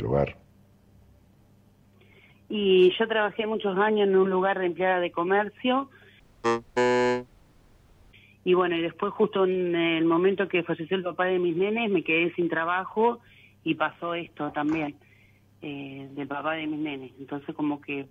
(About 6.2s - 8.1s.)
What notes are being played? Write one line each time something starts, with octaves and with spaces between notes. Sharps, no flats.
A#2
B2